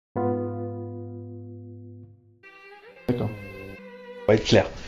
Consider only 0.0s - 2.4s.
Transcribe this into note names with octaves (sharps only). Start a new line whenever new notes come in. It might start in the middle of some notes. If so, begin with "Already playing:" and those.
G#2 B3 F4